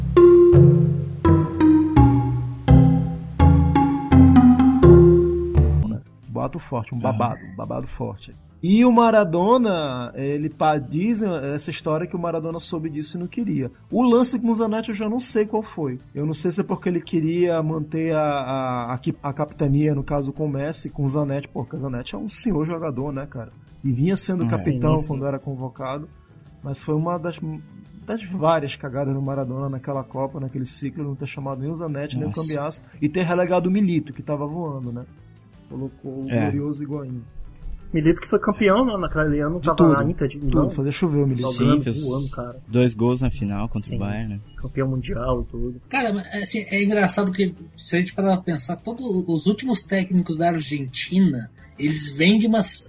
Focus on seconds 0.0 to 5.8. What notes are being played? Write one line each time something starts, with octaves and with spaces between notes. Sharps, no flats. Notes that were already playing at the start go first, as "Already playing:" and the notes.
Already playing: C2 C3 E3
F4
F#2 C#3 E3
F#2 D#3 E4
D#4
C#2 B2 C#4
C#2 C3 E3 C4
E2 C#3 E3 C#4
C#4
F2 C3 E3 C4
B3
C4
D2 C3 E3 F4
D#2 D3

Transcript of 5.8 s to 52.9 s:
Uhum. né? Boato forte, um babado, um babado forte. E o Maradona, ele pá, dizem essa história que o Maradona soube disso e não queria. O lance com o Zanetti eu já não sei qual foi. Eu não sei se é porque ele queria manter a, a, a, capitania, no caso com o Messi, com o Zanetti. Pô, porque o Zanetti é um senhor jogador, né, cara? E vinha sendo É. capitão Sim, sim. quando era convocado. Mas foi uma das, das várias cagadas do Maradona naquela Copa, naquele ciclo, não ter chamado nem o Zanetti, nem o Nossa. Cambiasso, e ter relegado o Milito, que tava voando, né? Colocou o É. glorioso Higuaín. Milito que foi campeão né, naquele ano, tava tudo. na Inter de Tudo, Milão. fazer chover o Milito. Sim, fez- voando, cara. Dois gols na final contra Sim. o Bayern, né? Campeão mundial e tudo. Cara, mas, assim, é engraçado que se a gente parar pra pensar, todos os últimos técnicos da Argentina, eles vêm de umas,